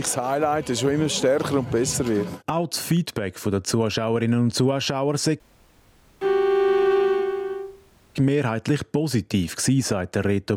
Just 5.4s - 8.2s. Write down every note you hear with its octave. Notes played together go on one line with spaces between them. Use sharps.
F#4 G4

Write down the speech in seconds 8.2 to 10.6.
mehrheitlich positiv gewesen, sagt der Reto